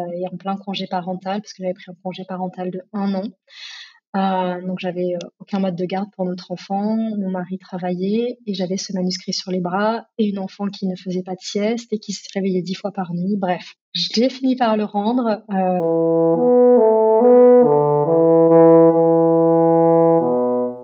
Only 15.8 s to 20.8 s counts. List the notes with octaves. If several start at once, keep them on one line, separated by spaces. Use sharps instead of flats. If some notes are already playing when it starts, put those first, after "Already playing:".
Already playing: E3
B3
A3
B3
D3
E3
E3
E3
B2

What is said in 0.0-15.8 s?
et en plein congé parental parce que j'avais pris un congé parental de 1 an. Donc j'avais, aucun mode de garde pour notre enfant. Mon mari travaillait et j'avais ce manuscrit sur les bras et une enfant qui ne faisait pas de sieste et qui se réveillait 10 fois par nuit. Bref, j'ai fini par le rendre,